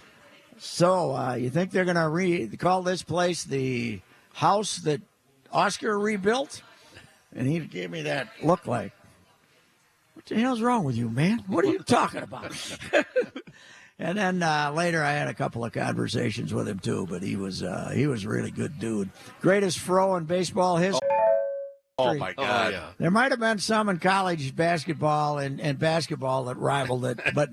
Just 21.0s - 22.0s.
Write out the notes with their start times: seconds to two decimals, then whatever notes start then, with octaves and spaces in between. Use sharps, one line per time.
21.02 C#5
21.10 A5
21.18 E5
21.27 C#5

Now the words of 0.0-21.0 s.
"So uh, you think they're going to re- call this place the house that Oscar rebuilt?" And he gave me that look like, "What the hell's wrong with you, man? What are you talking about?" and then uh, later, I had a couple of conversations with him too, but he was uh, he was a really good dude, greatest fro in baseball history.